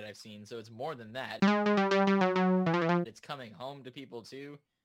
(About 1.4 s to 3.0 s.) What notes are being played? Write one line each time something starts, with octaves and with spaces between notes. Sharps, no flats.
G3
G#3
G#3
G3
G3
G3
F#3
F#3
E3
F3
E3
F3